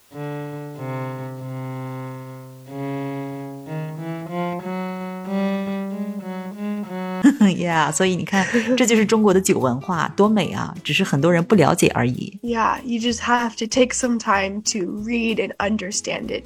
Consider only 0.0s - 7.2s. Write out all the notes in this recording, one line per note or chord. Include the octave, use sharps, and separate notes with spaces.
D3
C3
C3
C#3
D#3
E3
F3
F#3
G3
G#3
F#3
G#3
F#3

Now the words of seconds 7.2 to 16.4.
yeah，所以你看，这就是中国的酒文化，多美啊！只是很多人不了解而已。Yeah, you just have to take some time to read and understand it.